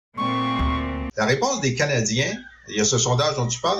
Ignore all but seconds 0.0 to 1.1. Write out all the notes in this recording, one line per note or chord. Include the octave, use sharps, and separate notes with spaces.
A#2 A3 C4 C#6
D2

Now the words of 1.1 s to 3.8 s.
la réponse des Canadiens, il y a ce sondage dont tu parles,